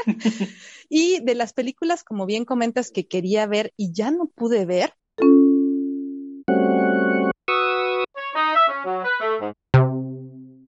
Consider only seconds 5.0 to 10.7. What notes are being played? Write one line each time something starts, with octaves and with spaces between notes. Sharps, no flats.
C#4 F4 A4
G3 A3 C4 C#4 F#4 F#5
F#4 B4 C#6 D#6 E6
C#5
D#4
E5
C#4
F#3
B4
A3
G#2
C3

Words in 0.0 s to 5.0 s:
y de las películas, como bien comentas, que quería ver y ya no pude ver,